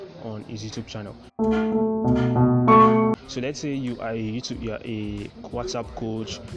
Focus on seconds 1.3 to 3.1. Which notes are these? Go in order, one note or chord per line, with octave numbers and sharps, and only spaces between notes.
A3
A3
B2
B2
A3 C#6